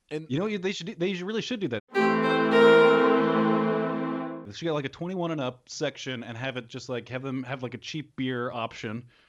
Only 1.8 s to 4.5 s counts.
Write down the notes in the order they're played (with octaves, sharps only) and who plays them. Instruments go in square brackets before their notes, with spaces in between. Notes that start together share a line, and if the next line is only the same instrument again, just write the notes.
[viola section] E3 A3 C4 [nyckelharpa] G4
[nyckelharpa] C5
A#4